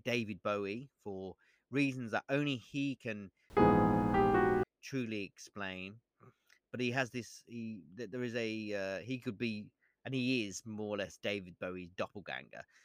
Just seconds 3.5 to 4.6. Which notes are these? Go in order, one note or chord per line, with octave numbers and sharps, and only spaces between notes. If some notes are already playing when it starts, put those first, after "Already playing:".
A#1 G#2 E3 G#3 B3 G#4
G4
F#4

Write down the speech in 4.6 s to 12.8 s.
truly explain. But he has this. He that there is a uh, he could be, and he is more or less David Bowie's doppelganger.